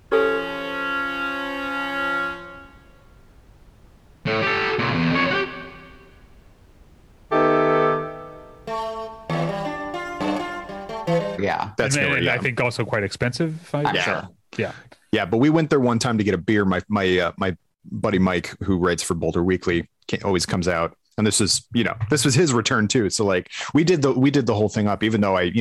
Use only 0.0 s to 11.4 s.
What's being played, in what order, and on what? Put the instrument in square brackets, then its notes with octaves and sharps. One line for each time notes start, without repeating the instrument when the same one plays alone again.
[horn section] F3 C#4 [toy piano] G4 A4 G#5
[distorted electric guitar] A2
G4 A4
A#2 C#3
E2
F2 C#5
F#4 G4
[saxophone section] D#3 B3 D#4 G4 A4 E5
[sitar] A3
D#2
G3
D4
F4
F#2
F4
G3
A3
E3
G3